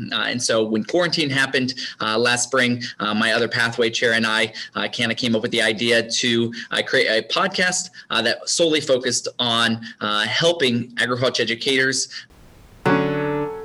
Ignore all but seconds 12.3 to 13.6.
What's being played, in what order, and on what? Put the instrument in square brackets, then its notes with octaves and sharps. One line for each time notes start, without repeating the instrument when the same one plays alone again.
[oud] D3 [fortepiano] F#3 C#4